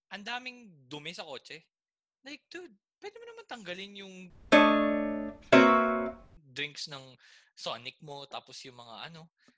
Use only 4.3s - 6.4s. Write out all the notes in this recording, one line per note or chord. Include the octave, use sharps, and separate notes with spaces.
A3 D4 C#5 D#5
A#3 C4 F#4 B4 C#5 E5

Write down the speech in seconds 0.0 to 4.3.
ang daming dumi sa kotse. Like, dude, pwede mo naman tanggalin yung